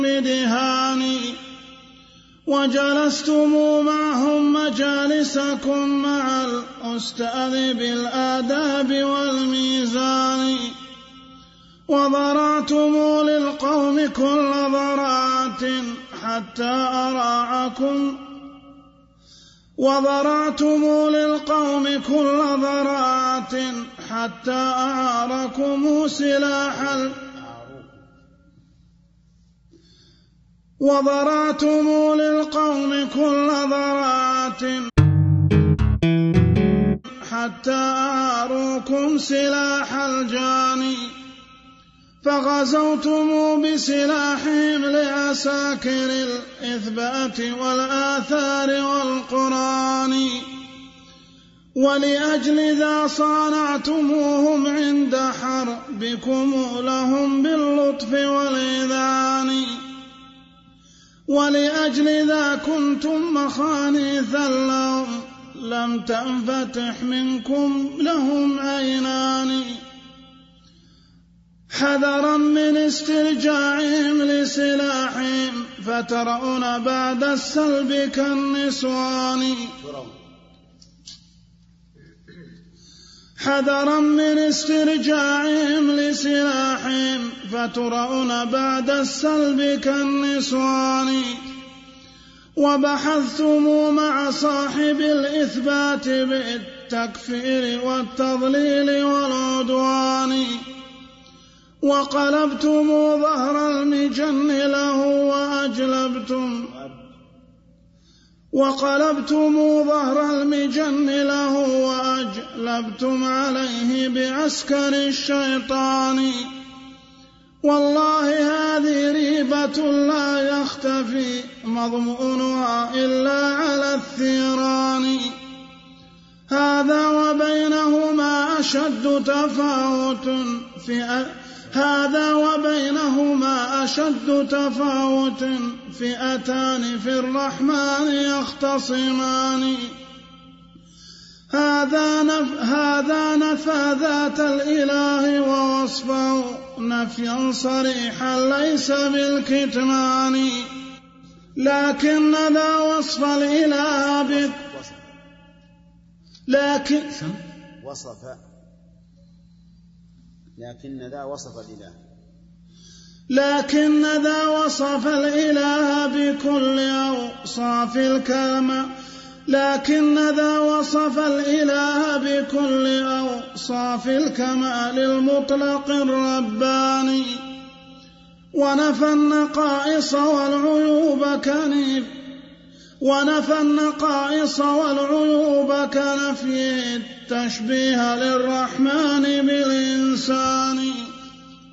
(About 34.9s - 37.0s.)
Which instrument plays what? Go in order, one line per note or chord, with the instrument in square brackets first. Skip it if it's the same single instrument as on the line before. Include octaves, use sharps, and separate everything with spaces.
[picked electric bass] G2 D3 D#3
F2 D3 D#3 G#3
C#2 G#2
E3
F2 A#2 E3 F#3
D2 F#3 G#3